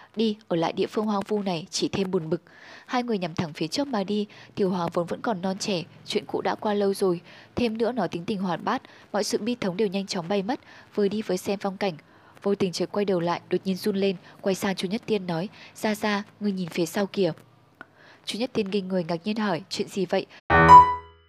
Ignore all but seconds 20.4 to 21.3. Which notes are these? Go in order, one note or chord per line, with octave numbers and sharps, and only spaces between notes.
E2
B5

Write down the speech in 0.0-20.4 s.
đi, ở lại địa phương hoang vu này chỉ thêm buồn bực. Hai người nhằm thẳng phía trước mà đi, Tiểu Hoàng vốn vẫn còn non trẻ, chuyện cũ đã qua lâu rồi. Thêm nữa nó tính tình hoạt bát, mọi sự bi thống đều nhanh chóng bay mất, vừa đi với xem phong cảnh. Vô tình trời quay đầu lại, đột nhiên run lên, quay sang Chu Nhất Tiên nói, ra ra, ngươi nhìn phía sau kìa. Chu Nhất Tiên kinh người ngạc nhiên hỏi, chuyện gì vậy,